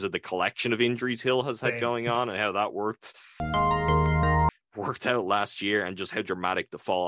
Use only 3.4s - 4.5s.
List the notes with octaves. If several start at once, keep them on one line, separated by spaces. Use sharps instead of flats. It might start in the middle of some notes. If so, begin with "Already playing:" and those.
Already playing: D#2 F5
G#3 C6
A#5
D#2 C6
C6
D#3 A#5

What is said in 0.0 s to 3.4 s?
of the collection of injuries Hill has had going on and how that worked